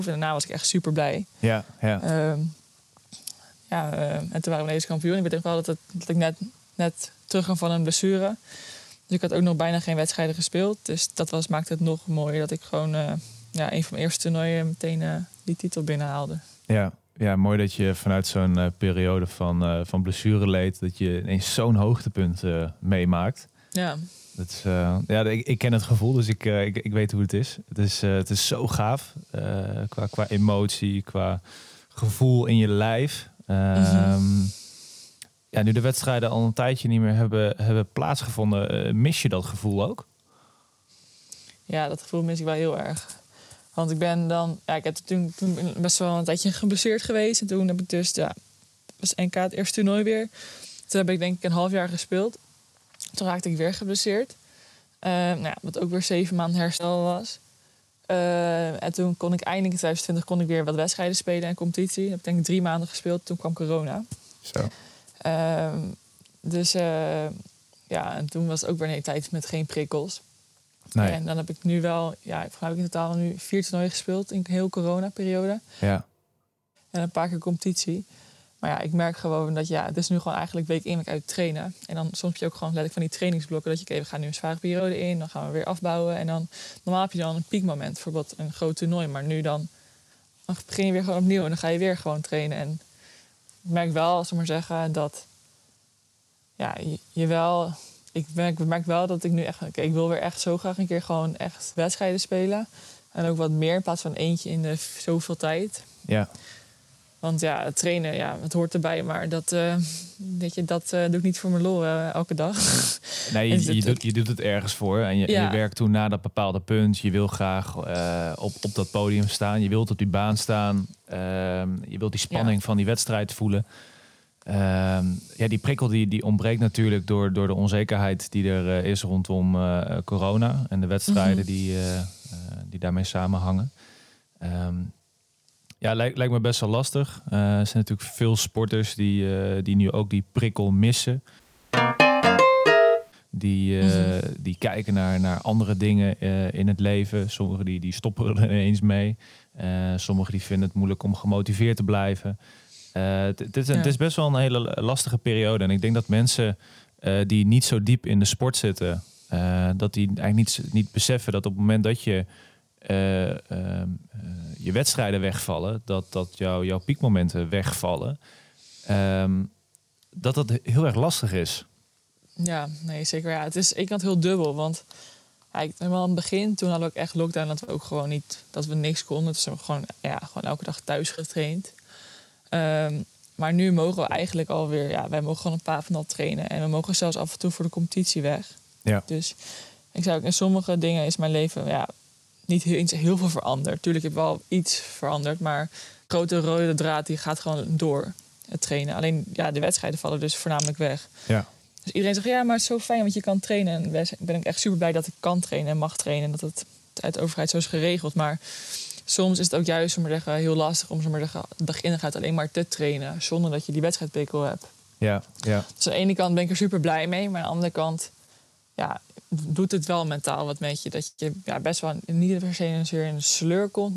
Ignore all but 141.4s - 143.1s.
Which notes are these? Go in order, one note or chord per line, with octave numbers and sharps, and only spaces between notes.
B2 A#3
C4 D5 G#5
F#2 A#3 F5
C5
G#4 A#4 E5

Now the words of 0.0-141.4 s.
En daarna was ik echt super blij. Ja, ja. Um, ja, uh, en toen waren we Nederlands kampioen. Ik weet ook wel dat, het, dat ik net, net terugkwam van een blessure. Dus ik had ook nog bijna geen wedstrijden gespeeld. Dus dat was, maakte het nog mooier dat ik gewoon uh, ja, een van mijn eerste toernooien meteen uh, die titel binnenhaalde. Ja, ja, mooi dat je vanuit zo'n periode van, van blessureleed... dat je ineens zo'n hoogtepunt meemaakt. Ja. Dat is, ja, ik, ik, ken het gevoel, dus ik, ik, ik weet hoe het is. Het is, het is zo gaaf qua, qua emotie, qua gevoel in je lijf. Mm -hmm. Ja, nu de wedstrijden al een tijdje niet meer hebben, hebben plaatsgevonden... mis je dat gevoel ook? Ja, dat gevoel mis ik wel heel erg. Want ik ben dan, ja, ik heb toen, toen best wel een tijdje geblesseerd geweest. En toen heb ik dus, ja, was NK het eerste toernooi weer. Toen heb ik denk ik een half jaar gespeeld. Toen raakte ik weer geblesseerd. Uh, nou ja, wat ook weer zeven maanden herstel was. Uh, en toen kon ik eindelijk in 2020 kon ik weer wat wedstrijden spelen en competitie. Ik heb denk ik drie maanden gespeeld. Toen kwam corona. Zo. Uh, dus uh, ja, en toen was het ook weer een hele tijd met geen prikkels. Nee. En dan heb ik nu wel, ja, ik heb in totaal nu vier toernooien gespeeld in heel corona-periode. Ja. En een paar keer competitie. Maar ja, ik merk gewoon dat ja, het is nu gewoon eigenlijk week in week uit trainen. En dan soms heb je ook gewoon letterlijk van die trainingsblokken. Dat je, oké, we gaan nu een zware periode in. Dan gaan we weer afbouwen. En dan, normaal heb je dan een piekmoment. Bijvoorbeeld een groot toernooi. Maar nu dan, begin je weer gewoon opnieuw. En dan ga je weer gewoon trainen. En ik merk wel, zal maar zeggen, dat ja, je, wel. Ik merk, merk wel dat ik nu echt. ik wil weer echt zo graag een keer gewoon echt wedstrijden spelen. En ook wat meer in plaats van eentje in de zoveel tijd. Ja, Want ja, trainen, ja, het hoort erbij. Maar dat, eh, weet je, dat eh, doe ik niet voor mijn lol eh, elke dag. nee, je, je, doet, je doet het ergens voor en je, Ja. je werkt toen naar dat bepaalde punt. Je wil graag op, op dat podium staan. Je wilt op die baan staan. Ehm, je wilt die spanning van die wedstrijd voelen. Ehm, ja, die prikkel die, die ontbreekt natuurlijk door, door de onzekerheid die er is rondom corona en de wedstrijden Mhm. die, die daarmee samenhangen. Ehm, ja, lijkt, lijkt me best wel lastig. Eh, er zijn natuurlijk veel sporters die, eh, die nu ook die prikkel missen.